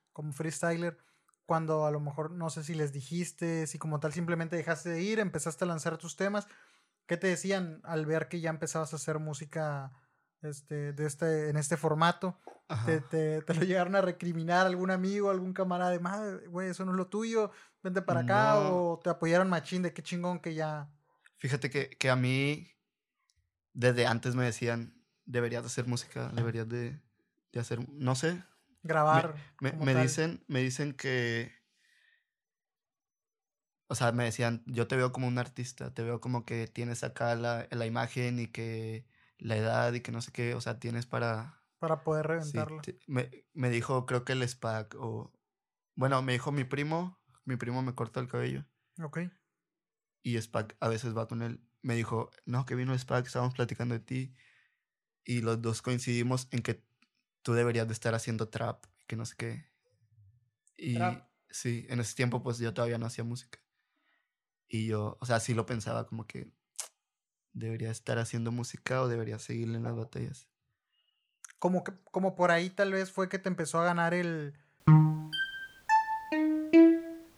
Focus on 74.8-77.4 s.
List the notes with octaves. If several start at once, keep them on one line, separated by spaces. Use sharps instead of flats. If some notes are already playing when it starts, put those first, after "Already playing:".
D#3
G6
A5
D#4
E4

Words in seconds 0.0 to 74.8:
como freestyler? cuando a lo mejor no sé si les dijiste, si como tal simplemente dejaste de ir, empezaste a lanzar tus temas, ¿qué te decían al ver que ya empezabas a hacer música este, de este, en este formato? ¿Te, te, te, lo llegaron a recriminar algún amigo, algún camarada de madre, güey, eso no es lo tuyo, vente para acá, o te apoyaron machín de qué chingón que ya. Fíjate que, que a mí, desde antes me decían, deberías de hacer música, deberías de, de hacer, no sé, grabar. Me, me, dicen, me dicen que. O sea, me decían, yo te veo como un artista, te veo como que tienes acá la, la imagen y que la edad y que no sé qué, o sea, tienes para... Para poder reventarlo. me, me, dijo, creo que el SPAC o... Bueno, me dijo mi primo, mi primo me corta el cabello. Ok. Y SPAC a veces va con él. Me dijo, no, que vino SPAC, estábamos platicando de ti. Y los dos coincidimos en que tú deberías de estar haciendo trap, que no sé qué. Y sí, en ese tiempo pues yo todavía no hacía música. Y yo, o sea, sí lo pensaba como que debería estar haciendo música o debería seguirle en las batallas. Como, que, como por ahí tal vez fue que te empezó a ganar el,